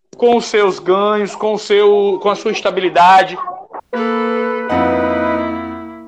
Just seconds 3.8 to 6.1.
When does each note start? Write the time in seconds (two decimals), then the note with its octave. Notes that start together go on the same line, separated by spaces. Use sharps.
3.93 A#3 A4 B4
4.70 F2 A#3 D#4 E4 F#5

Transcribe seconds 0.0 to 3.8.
com os seus ganhos, com, o seu, com a sua estabilidade.